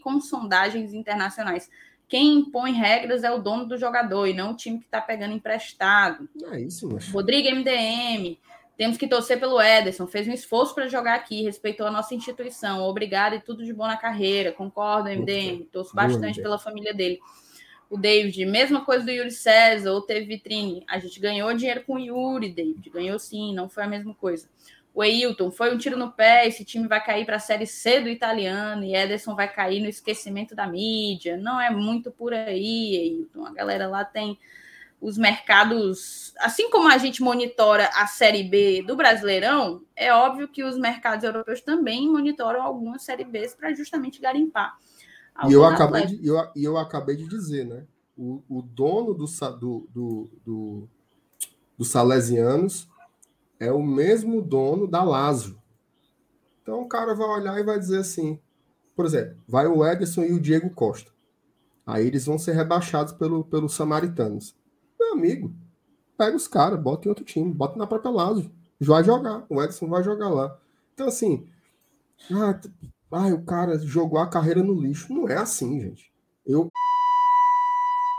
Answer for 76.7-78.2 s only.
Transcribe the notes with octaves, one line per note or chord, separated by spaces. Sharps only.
B5